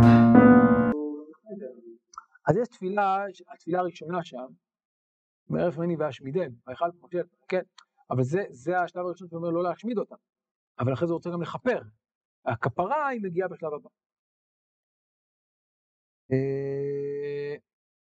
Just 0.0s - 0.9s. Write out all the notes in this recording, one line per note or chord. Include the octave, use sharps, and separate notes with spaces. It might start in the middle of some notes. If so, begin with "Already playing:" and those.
Already playing: A#2
B3